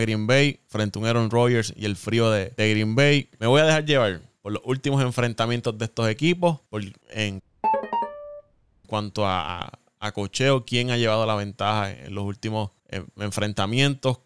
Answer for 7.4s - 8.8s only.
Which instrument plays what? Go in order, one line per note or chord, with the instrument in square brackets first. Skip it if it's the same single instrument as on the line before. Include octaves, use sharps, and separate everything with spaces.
[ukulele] A5
C#5
D#5
A#5
D5